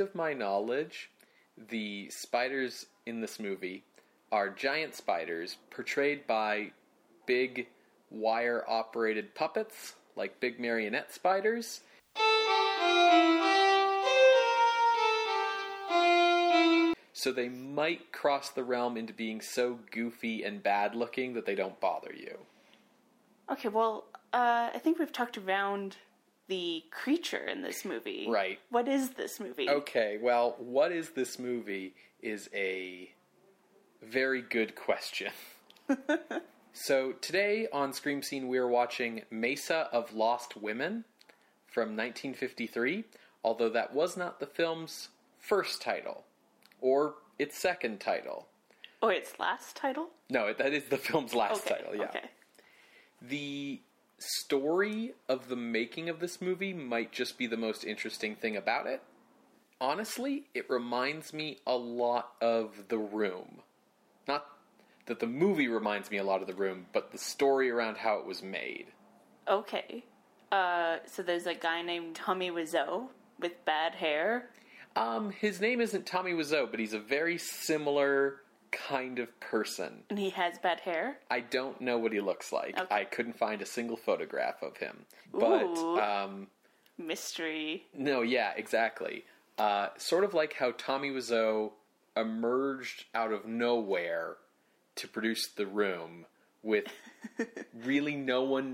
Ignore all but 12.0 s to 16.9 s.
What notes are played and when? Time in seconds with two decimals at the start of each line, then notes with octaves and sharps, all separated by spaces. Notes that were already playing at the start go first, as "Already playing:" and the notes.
12.16 A4
12.48 G4
12.79 F4
13.10 E4
13.41 G4
14.03 C5
14.34 A#4
14.96 A4
15.27 G4
15.89 F4
16.51 E4